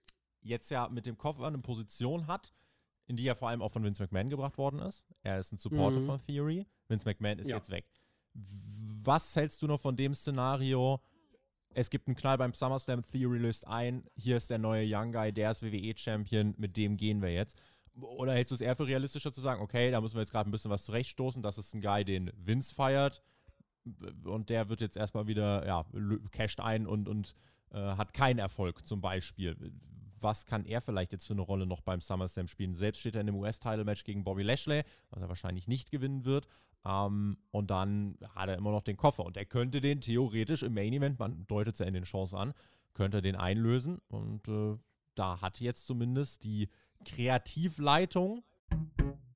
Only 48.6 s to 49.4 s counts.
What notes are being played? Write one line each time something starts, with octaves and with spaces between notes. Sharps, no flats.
D#3
C#3